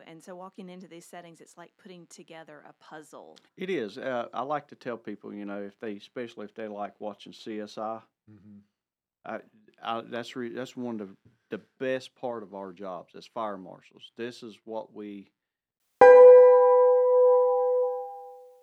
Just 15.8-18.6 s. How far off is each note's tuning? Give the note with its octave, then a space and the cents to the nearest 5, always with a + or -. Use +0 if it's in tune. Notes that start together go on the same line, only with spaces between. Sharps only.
B4 +20 G5 +35 B5 +0